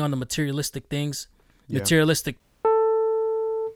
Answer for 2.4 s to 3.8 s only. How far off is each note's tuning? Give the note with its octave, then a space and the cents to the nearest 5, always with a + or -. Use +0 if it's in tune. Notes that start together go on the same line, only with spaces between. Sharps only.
A4 +10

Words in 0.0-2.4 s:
on the materialistic things. Yeah. Materialistic